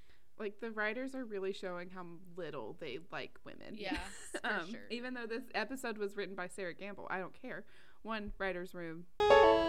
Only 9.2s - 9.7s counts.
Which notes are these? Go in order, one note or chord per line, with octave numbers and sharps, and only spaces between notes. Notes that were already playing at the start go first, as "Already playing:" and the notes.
Already playing: G#4
A4 C#5
E4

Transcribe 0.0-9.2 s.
Like the writers are really showing how little they like women. Yeah, for um, sure. Even though this episode was written by Sera Gamble, I don't care. One, writer's room.